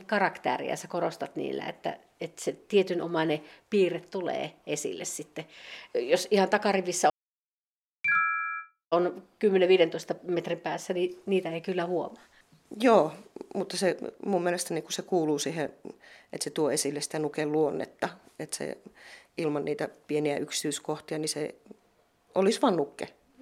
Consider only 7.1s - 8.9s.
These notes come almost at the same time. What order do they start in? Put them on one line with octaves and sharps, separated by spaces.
D7 G#6 F6 E6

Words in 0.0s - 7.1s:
karaktääriä, sä korostat niillä, että, että se tietynomainen piirre tulee esille sitten. Jos ihan takarivissä